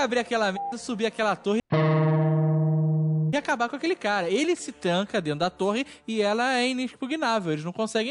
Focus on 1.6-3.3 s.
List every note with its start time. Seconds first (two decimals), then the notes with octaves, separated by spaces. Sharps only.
1.72 D#3 E4 A#4 D#5